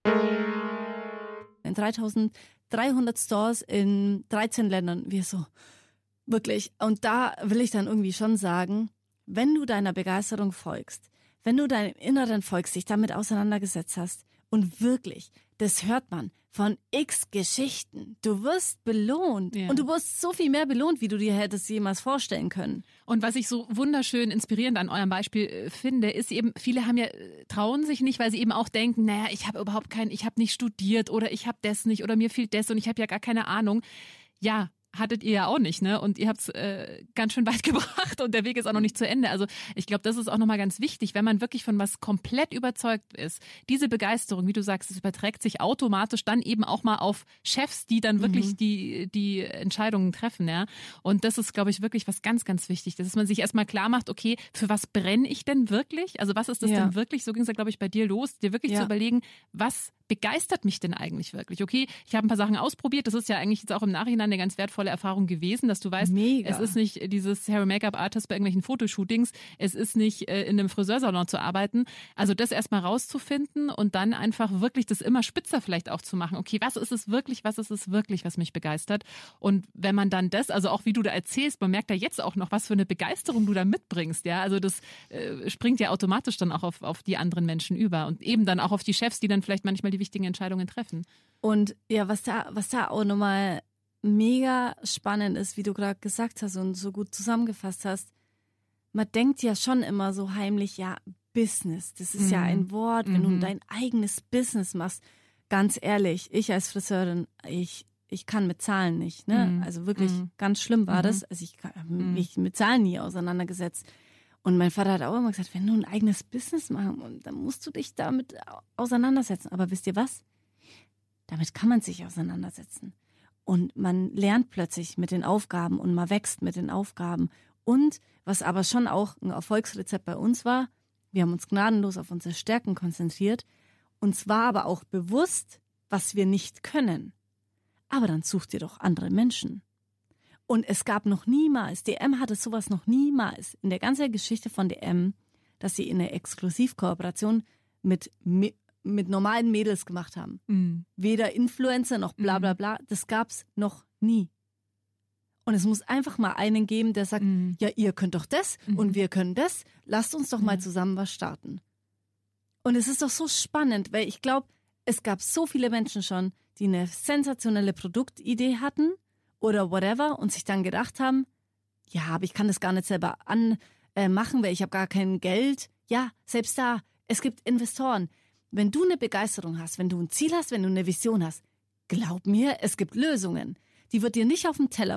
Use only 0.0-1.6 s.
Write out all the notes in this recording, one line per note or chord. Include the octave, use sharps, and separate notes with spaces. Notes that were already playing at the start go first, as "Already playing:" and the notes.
G#3 A3 A#4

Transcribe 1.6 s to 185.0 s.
in 3300 Stores in 13 Ländern. Wir so, wirklich. Und da will ich dann irgendwie schon sagen, wenn du deiner Begeisterung folgst, wenn du deinem Inneren folgst, dich damit auseinandergesetzt hast und wirklich das hört man von x Geschichten. Du wirst belohnt. Ja. Und du wirst so viel mehr belohnt, wie du dir hättest jemals vorstellen können. Und was ich so wunderschön inspirierend an eurem Beispiel äh, finde, ist eben, viele haben ja, äh, trauen sich nicht, weil sie eben auch denken, naja, ich habe überhaupt keinen, ich habe nicht studiert oder ich habe das nicht oder mir fehlt das und ich habe ja gar keine Ahnung. Ja, hattet ihr ja auch nicht, ne? Und ihr habt's äh, ganz schön weit gebracht und der Weg ist auch noch nicht zu Ende. Also ich glaube, das ist auch nochmal ganz wichtig, wenn man wirklich von was komplett überzeugt ist. Diese Begeisterung, wie du sagst, es überträgt sich automatisch dann eben auch mal auf Chefs, die dann wirklich mhm. die die Entscheidungen treffen, ja. Und das ist, glaube ich, wirklich was ganz, ganz wichtig, dass man sich erstmal klar macht, okay, für was brenne ich denn wirklich? Also was ist das ja. denn wirklich? So ging es ja, glaube ich, bei dir los, dir wirklich ja. zu überlegen, was begeistert mich denn eigentlich wirklich? Okay, ich habe ein paar Sachen ausprobiert. Das ist ja eigentlich jetzt auch im Nachhinein eine ganz wertvolle Erfahrung gewesen, dass du weißt, Mega. es ist nicht dieses Hair Make-up Artist bei irgendwelchen Fotoshootings, es ist nicht äh, in einem Friseursalon zu arbeiten. Also das erstmal rauszufinden und dann einfach wirklich das immer spitzer vielleicht auch zu machen. Okay, was ist es wirklich? Was ist es wirklich, was mich begeistert? Und wenn man dann das, also auch wie du da erzählst, man merkt ja jetzt auch noch, was für eine Begeisterung du da mitbringst. Ja, also das äh, springt ja automatisch dann auch auf, auf die anderen Menschen über und eben dann auch auf die Chefs, die dann vielleicht manchmal die die wichtigen Entscheidungen treffen. Und ja, was da, was da auch nochmal mega spannend ist, wie du gerade gesagt hast und so gut zusammengefasst hast, man denkt ja schon immer so heimlich, ja, Business, das ist mhm. ja ein Wort, wenn mhm. du dein eigenes Business machst. Ganz ehrlich, ich als Friseurin, ich, ich kann mit Zahlen nicht, ne? Mhm. Also wirklich mhm. ganz schlimm war das. Mhm. Also ich habe mhm. mich mit Zahlen nie auseinandergesetzt. Und mein Vater hat auch immer gesagt, wenn du ein eigenes Business machen, dann musst du dich damit auseinandersetzen. Aber wisst ihr was? Damit kann man sich auseinandersetzen. Und man lernt plötzlich mit den Aufgaben und man wächst mit den Aufgaben. Und was aber schon auch ein Erfolgsrezept bei uns war, wir haben uns gnadenlos auf unsere Stärken konzentriert. Uns war aber auch bewusst, was wir nicht können. Aber dann sucht ihr doch andere Menschen. Und es gab noch niemals, DM hatte sowas noch niemals in der ganzen Geschichte von DM, dass sie in eine Exklusivkooperation mit, mit, normalen Mädels gemacht haben. Mhm. Weder Influencer noch bla bla mhm. bla. Das gab's noch nie. Und es muss einfach mal einen geben, der sagt, mhm. ja, ihr könnt doch das mhm. und wir können das. Lasst uns doch mal mhm. zusammen was starten. Und es ist doch so spannend, weil ich glaube, es gab so viele Menschen schon, die eine sensationelle Produktidee hatten oder whatever und sich dann gedacht haben, ja, aber ich kann das gar nicht selber anmachen, äh, weil ich habe gar kein Geld. Ja, selbst da, es gibt Investoren. Wenn du eine Begeisterung hast, wenn du ein Ziel hast, wenn du eine Vision hast, glaub mir, es gibt Lösungen. Die wird dir nicht auf dem Teller